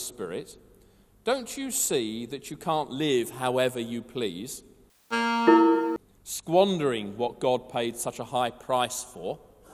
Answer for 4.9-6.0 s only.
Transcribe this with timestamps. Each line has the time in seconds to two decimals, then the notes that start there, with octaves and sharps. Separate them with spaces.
5.12 A#3
5.47 E4 A#4